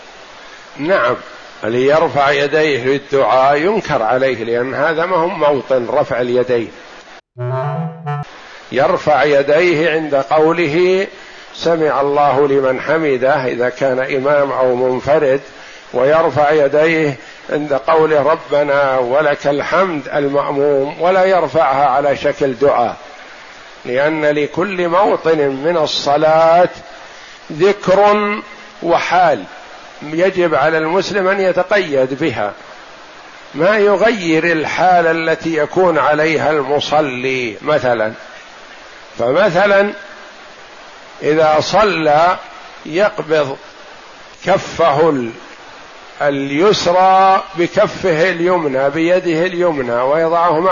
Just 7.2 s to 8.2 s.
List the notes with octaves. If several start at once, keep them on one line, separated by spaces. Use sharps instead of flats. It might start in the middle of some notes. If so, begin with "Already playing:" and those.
B2
C3
D3
E3
D3